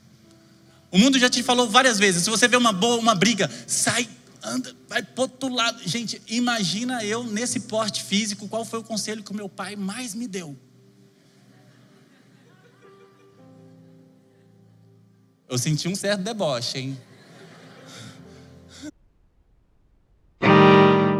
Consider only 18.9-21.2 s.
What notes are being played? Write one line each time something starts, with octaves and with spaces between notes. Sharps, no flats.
A2 D#3 G3